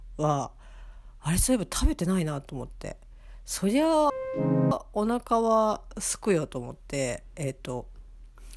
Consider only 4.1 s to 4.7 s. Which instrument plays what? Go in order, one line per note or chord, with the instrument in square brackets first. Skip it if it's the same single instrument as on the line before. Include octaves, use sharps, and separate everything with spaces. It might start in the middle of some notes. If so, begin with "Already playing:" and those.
Already playing: [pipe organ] C5
C#3 E3 G#3 C4 D#4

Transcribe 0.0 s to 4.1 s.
はあれそういえば食べてないなと思って。そりゃ